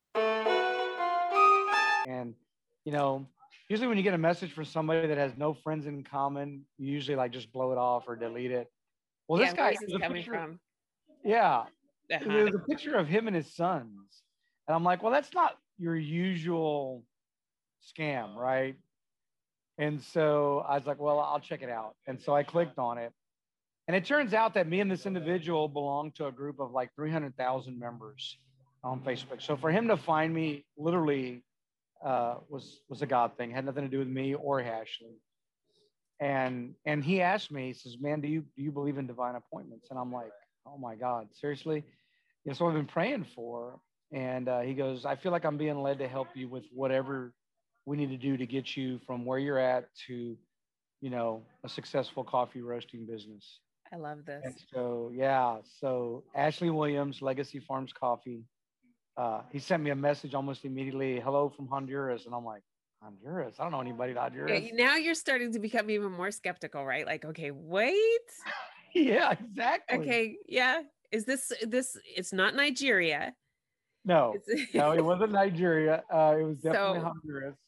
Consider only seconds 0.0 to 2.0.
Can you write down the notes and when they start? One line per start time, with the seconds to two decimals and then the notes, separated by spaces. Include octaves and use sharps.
0.14 A3
0.46 F#4 B4
0.97 F4
1.31 G4 D#6
1.68 G#5 A5